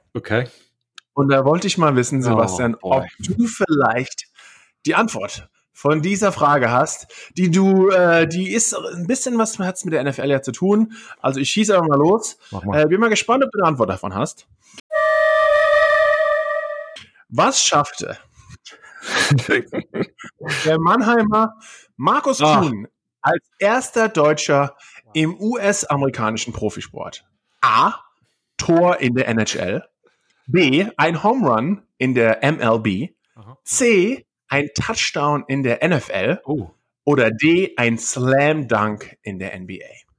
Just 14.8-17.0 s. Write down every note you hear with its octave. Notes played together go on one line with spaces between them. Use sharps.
D5 D#5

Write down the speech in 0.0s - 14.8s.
Okay. Und da wollte ich mal wissen, Sebastian, oh, ob du vielleicht die Antwort von dieser Frage hast, die du, äh, die ist ein bisschen was hat's mit der NFL ja zu tun. Also ich schieße einfach mal los. Mal. Äh, bin mal gespannt, ob du eine Antwort davon hast.